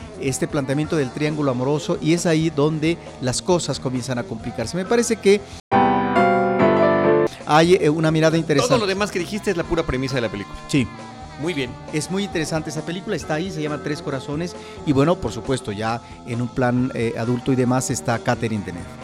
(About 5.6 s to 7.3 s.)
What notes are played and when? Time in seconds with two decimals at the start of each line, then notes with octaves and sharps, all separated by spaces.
5.71 E2 C3 G3 B3 G5
6.15 B2 G3 C4 F5
6.59 G2 D3 F3 B3 D4 E5
6.76 E5
6.82 D5
7.04 D3 F3 A3 D4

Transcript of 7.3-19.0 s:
hay eh, una mirada interesante. Todo lo demás que dijiste es la pura premisa de la película. Sí, Muy bien. es muy interesante esa película, está ahí, se llama Tres Corazones y bueno, por supuesto, ya en un plan eh, adulto y demás está Catherine Deneuve.